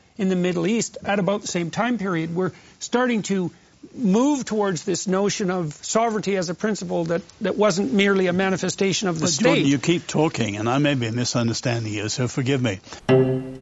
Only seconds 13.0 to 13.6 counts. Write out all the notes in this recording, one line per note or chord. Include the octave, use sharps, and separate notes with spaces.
C3